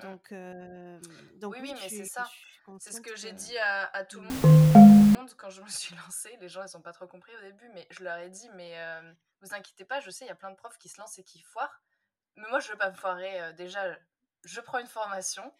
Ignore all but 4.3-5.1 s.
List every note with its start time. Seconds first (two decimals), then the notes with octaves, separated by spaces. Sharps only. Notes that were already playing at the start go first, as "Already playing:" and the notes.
Already playing: C4
4.44 D#3
4.75 G#3